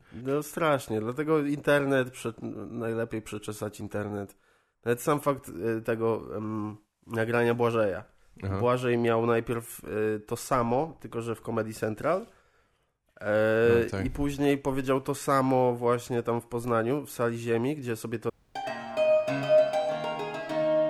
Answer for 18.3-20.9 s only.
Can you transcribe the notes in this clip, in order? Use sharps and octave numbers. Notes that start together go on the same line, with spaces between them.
G5
A#2 A#3 E5
D#5
C#3 G#3 B3 E5
D#5
E5
G5
D#3 A#3
A#4
G#4
E4
D#3 A#3 D#4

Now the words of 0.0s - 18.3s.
No strasznie, dlatego internet, prze, najlepiej przeczesać internet. Nawet sam fakt y, tego em, nagrania Błażeja. Aha. Błażej miał najpierw y, to samo, tylko że w Comedy Central. E, No tak. I później powiedział to samo właśnie tam w Poznaniu, w sali ziemi, gdzie sobie to